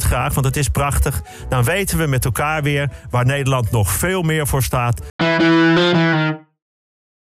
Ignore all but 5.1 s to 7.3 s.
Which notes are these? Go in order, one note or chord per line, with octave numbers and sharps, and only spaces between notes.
E3
E3
F3
E3
D#3